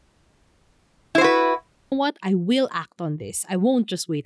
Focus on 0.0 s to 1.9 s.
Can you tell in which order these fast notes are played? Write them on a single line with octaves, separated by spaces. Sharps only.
E4 C5 F#4 B4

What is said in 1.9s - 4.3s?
what, I will act on this. I won't just wait